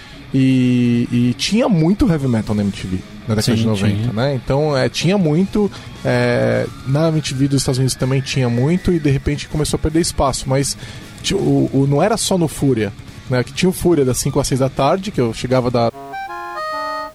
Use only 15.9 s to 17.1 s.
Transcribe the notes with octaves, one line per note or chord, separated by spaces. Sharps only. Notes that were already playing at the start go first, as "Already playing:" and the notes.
C#3
G5
F4 G#5
D#5
D4